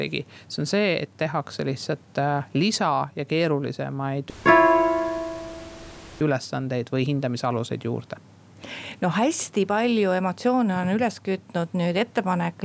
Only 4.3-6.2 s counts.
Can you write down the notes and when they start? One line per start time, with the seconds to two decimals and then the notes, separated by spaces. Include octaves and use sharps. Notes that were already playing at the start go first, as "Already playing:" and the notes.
4.46 E4 F4 C#5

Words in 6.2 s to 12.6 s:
ülesandeid või hindamisaluseid juurde no hästi palju emotsioone on üles kütnud nüüd ettepanek